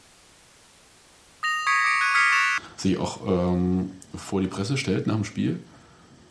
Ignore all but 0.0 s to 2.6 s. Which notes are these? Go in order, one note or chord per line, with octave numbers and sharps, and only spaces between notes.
D#6 A#6 F7
C#6 D#6 G#6 B6 C#7 D7
D6 D#6 C#7 D7
F#6 G#6 D#7
D#6 F6 G#6 B6 C#7 F7
C#6 A6 E7 F7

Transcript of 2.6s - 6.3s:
sich auch ähm, vor die Presse stellt nach dem Spiel,